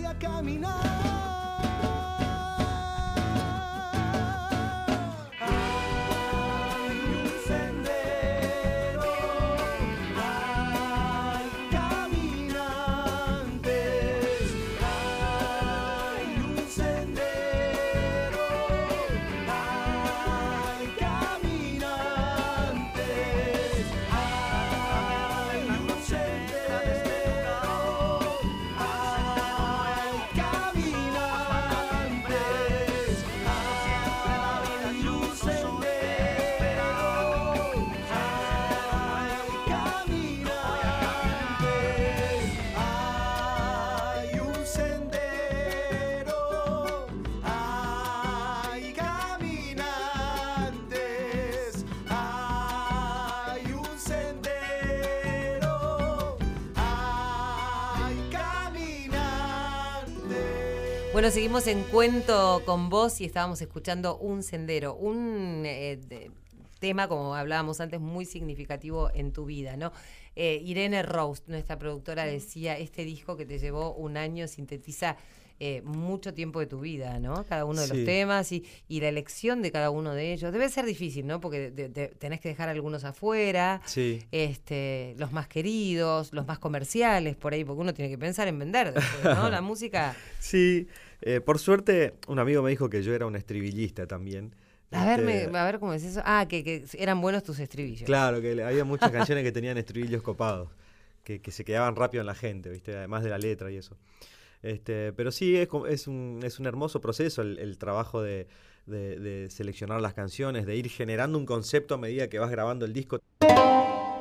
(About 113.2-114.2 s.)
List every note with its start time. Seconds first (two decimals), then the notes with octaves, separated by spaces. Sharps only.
113.42 D#4
113.49 B3
113.56 C4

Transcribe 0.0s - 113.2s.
a caminar. Bueno, seguimos en Cuento con vos y estábamos escuchando Un Sendero, un eh, de- tema, como hablábamos antes, muy significativo en tu vida, ¿no? Eh, Irene Rose, nuestra productora, decía, este disco que te llevó un año sintetiza eh, mucho tiempo de tu vida, ¿no? Cada uno de los temas y, y la elección de cada uno de ellos. Debe ser difícil, ¿no? Porque de- de- tenés que dejar algunos afuera, Sí. este, los más queridos, los más comerciales, por ahí, porque uno tiene que pensar en vender después, ¿no? La música... Sí, eh, por suerte, un amigo me dijo que yo era un estribillista también. A ver, Este, me- a ver cómo es eso. Ah, que, que eran buenos tus estribillos. Claro, que había muchas canciones que tenían estribillos copados, que, que se quedaban rápido en la gente, ¿viste? Además de la letra y eso. Este, pero sí, es, es, un, es un hermoso proceso el, el trabajo de, de- de seleccionar las canciones, de ir generando un concepto a medida que vas grabando el disco